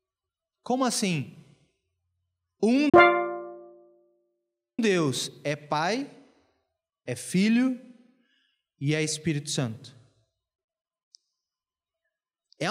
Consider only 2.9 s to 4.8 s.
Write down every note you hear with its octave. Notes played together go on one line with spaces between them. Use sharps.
F4 D5 F5